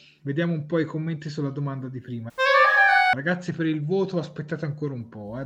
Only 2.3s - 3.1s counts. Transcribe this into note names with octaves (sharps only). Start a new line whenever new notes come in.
C5
C#5
D5
G#5
G5
F#5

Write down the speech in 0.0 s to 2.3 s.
vediamo un po' i commenti sulla domanda di prima.